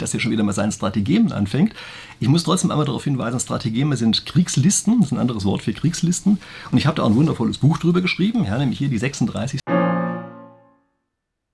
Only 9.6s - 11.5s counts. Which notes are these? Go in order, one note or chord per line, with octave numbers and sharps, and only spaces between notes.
A#2 F3 C#4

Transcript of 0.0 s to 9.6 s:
dass er schon wieder mal seinen Strategemen anfängt. Ich muss trotzdem einmal darauf hinweisen, Strategeme sind Kriegslisten, das ist ein anderes Wort für Kriegslisten. Und ich habe da auch ein wundervolles Buch drüber geschrieben, ja, nämlich hier die 36